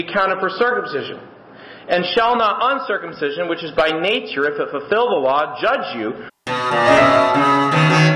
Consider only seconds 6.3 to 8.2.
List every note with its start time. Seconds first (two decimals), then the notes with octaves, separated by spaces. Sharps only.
6.47 B2
6.71 A#2
6.86 C#3 D#5
6.97 B2 E5
7.34 C#3
7.71 B2 D#3
7.90 D#3 F#3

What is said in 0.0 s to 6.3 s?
be counted for circumcision? And shall not uncircumcision, which is by nature, if it fulfill the law, judge you,